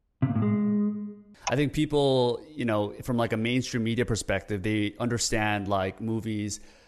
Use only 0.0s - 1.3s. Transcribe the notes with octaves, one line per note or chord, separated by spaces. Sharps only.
C3
A#2
A2
G#3